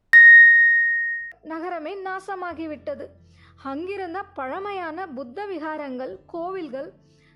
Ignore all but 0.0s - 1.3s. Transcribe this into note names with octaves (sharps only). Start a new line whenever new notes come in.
A#6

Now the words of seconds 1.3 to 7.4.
நகரமே நாசமாகிவிட்டது. அங்கிருந்த பழமையான புத்த விகாரங்கள் கோவில்கள்